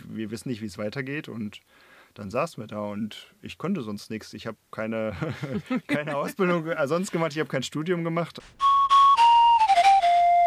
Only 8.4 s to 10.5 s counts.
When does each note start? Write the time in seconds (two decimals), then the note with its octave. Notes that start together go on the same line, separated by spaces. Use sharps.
8.61 C#6
8.90 C#6
9.17 A#5
9.59 A5
9.68 G5
9.75 F5
9.83 G5
10.01 F5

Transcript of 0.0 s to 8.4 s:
Wir wissen nicht, wie es weitergeht und dann saßen wir da und ich konnte sonst nichts. Ich habe keine, keine Ausbildung sonst gemacht, ich habe kein Studium gemacht.